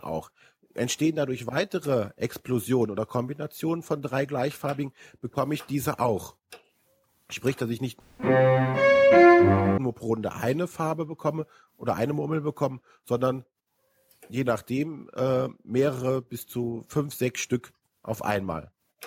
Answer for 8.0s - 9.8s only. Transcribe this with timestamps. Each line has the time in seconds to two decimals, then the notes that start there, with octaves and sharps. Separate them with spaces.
8.23 C3
8.78 C#5
9.12 F4
9.44 G2